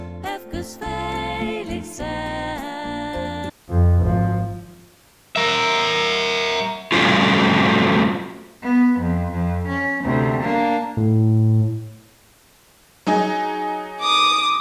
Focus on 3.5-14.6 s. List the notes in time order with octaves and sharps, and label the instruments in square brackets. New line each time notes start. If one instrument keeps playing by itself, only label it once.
[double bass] F2
G#1 F3
[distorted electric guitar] A#4 E5
[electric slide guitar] F#3 G3 A3 C4 C#4 F4
[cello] B3
F2
F2
C#4
D2 C3
A#3 D4
[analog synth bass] A2
[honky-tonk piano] F#3 D#4 G#4
[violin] D6 D#6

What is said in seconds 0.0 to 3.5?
Even veilig zijn.